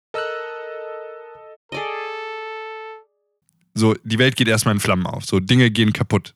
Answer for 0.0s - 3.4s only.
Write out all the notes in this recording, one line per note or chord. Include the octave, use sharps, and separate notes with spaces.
A4 A#4 D#5 E6 F#6
G#4 A4 D5 D#5